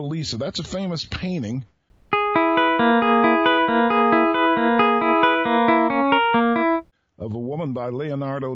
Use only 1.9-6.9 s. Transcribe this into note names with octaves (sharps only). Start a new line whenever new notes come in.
G#4
E4
B4
A#3
G#4
E4
B4
A#3
G#4
E4
B4
A#3
G#4
E4
B4
A#3
E4
C#4
A#4
A#3
E4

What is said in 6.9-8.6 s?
of a woman by Leonardo